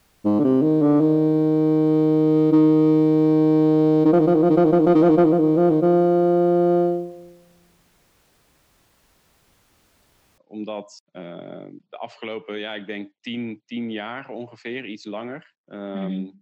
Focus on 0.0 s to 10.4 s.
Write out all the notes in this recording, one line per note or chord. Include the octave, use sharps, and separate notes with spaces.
G#2
D3
C3
D#3
D3
D#3
D#3
D#3
F3
D#3
F3
D#3
F3
D#3
F3
D#3
F3
D#3
F3
D#3
F3
D#3
F3
D#3
F3
D#3
F3
D#3
F3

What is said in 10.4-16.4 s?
omdat de afgelopen, ja, ik denk tien, tien jaar ongeveer, iets langer, mhm.